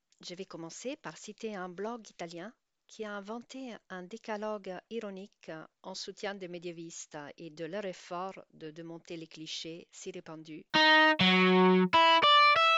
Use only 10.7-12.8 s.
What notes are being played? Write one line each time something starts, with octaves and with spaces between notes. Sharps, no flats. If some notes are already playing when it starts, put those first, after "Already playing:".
D#4
F#3
E4
D5
E5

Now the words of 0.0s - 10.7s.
Je vais commencer par citer un blog italien qui a inventé un décalogue ironique en soutien des médiévistes et de leur effort de démonter les clichés si répandus